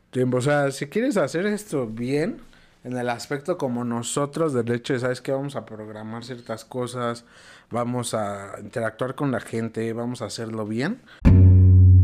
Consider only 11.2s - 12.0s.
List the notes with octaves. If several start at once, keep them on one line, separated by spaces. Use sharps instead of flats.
F#2 C4